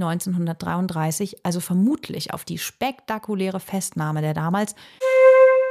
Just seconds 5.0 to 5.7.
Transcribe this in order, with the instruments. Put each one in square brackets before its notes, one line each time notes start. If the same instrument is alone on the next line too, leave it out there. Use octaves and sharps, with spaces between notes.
[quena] C5